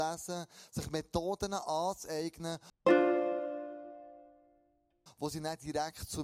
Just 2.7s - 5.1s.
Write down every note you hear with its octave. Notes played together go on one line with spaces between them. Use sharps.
D4 F4 C5